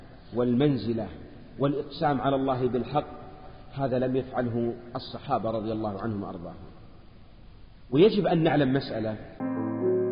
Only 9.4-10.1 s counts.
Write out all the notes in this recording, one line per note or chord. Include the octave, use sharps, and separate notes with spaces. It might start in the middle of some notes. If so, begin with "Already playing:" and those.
Already playing: A1 C4
A2
F#3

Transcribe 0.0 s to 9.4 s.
والمنزلة والإقسام على الله بالحق هذا لم يفعله الصحابة رضي الله عنهم وأرضاهم. ويجب أن نعلم مسألة